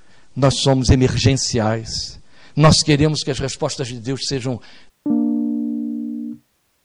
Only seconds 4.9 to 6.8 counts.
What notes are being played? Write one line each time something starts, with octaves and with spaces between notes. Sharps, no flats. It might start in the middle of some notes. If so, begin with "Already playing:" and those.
A#3 D4